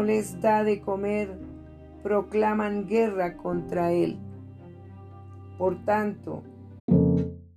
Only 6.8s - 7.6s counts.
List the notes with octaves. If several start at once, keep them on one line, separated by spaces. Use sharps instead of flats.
F2 C#3 A#3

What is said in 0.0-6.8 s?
les da de comer, proclaman guerra contra él. Por tanto,